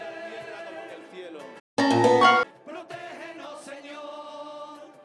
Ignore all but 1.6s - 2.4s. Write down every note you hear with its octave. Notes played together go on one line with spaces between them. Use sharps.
C#4 A5 A#5
A#2
B3
F5 F#5 C#6